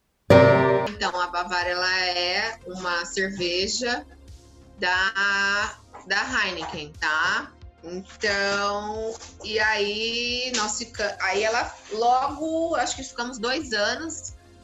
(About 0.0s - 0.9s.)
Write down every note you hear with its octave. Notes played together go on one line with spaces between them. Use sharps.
C3 G4 A#4 D5